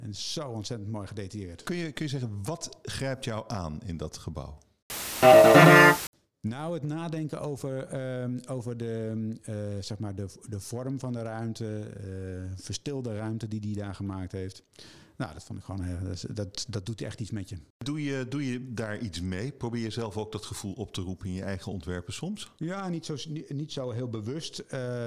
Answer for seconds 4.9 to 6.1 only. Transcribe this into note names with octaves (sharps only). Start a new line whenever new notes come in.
B2
A2
A2
D3 F3
E3
D3 F3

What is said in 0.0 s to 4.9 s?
En zo ontzettend mooi gedetailleerd. Kun je, kun je zeggen, wat grijpt jou aan in dat gebouw?